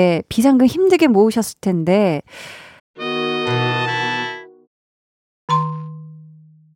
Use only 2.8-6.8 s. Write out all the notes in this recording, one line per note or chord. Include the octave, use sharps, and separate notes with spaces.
D#3 B3 F#4 D#5
B2 E3 A5
E4
D#3 A#5 C6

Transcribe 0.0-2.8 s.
네, 비상금 힘들게 모으셨을 텐데.